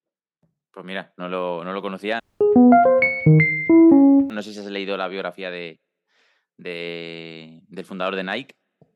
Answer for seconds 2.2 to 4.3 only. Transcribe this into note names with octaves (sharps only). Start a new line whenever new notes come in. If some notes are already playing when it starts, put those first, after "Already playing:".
G#4
B3
F5
C5
C#7
D#3
C7
E4
C#4